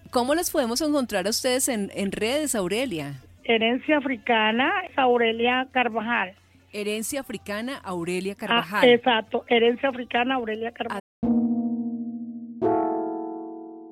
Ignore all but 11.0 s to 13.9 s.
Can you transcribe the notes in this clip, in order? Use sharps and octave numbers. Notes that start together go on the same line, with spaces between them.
A#3 B3 D#4
E4 F#4 G#4 A4 F5